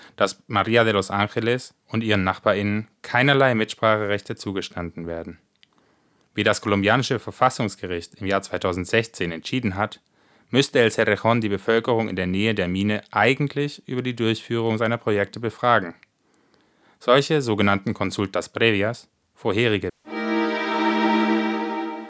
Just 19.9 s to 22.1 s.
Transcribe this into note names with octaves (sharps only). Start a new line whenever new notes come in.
A3 D#4 E4 G4 A#4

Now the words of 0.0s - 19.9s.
dass Maria de los Ángeles und ihren NachbarInnen keinerlei Mitspracherechte zugestanden werden. Wie das kolumbianische Verfassungsgericht im Jahr 2016 entschieden hat, müsste El Cerrejón die Bevölkerung in der Nähe der Mine eigentlich über die Durchführung seiner Projekte befragen. Solche sogenannten Consultas Previas, vorherige